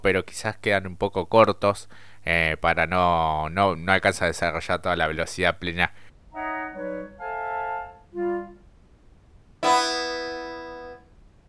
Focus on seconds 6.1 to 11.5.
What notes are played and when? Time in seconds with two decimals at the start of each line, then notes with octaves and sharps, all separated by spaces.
6.34 D#4 C#5 D#5 E5 F#5 A#5
6.74 F#3 G3 D#4 B4 C#5
7.19 A4 C5 E5 F5 G#5 A5
8.13 G3 F4
9.63 B3 E4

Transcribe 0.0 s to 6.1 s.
Pero quizás quedan un poco cortos eh, para no, no, no alcanza a desarrollar toda la velocidad plena